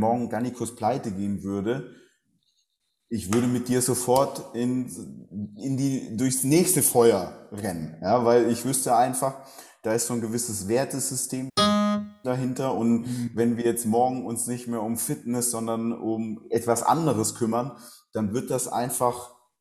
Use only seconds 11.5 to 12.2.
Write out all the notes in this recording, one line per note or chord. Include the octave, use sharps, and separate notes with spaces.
G#3 G#4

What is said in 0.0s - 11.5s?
morgen Gannikus pleite gehen würde, ich würde mit dir sofort in, in die, durchs nächste Feuer rennen, ja, weil ich wüsste einfach, da ist so ein gewisses Wertesystem